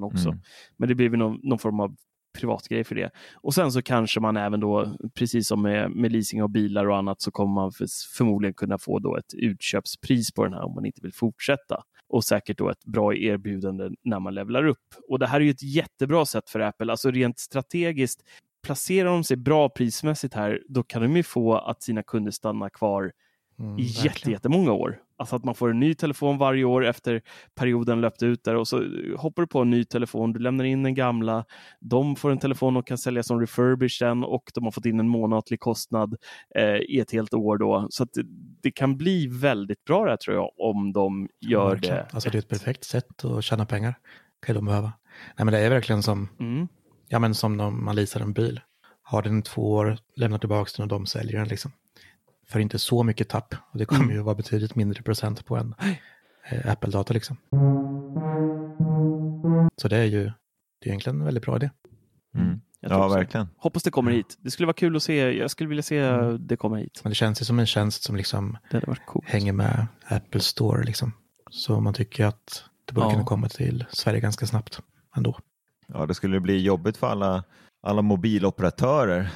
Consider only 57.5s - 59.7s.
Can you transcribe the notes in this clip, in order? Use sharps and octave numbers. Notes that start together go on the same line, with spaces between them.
C#3
D#3
D#3
E3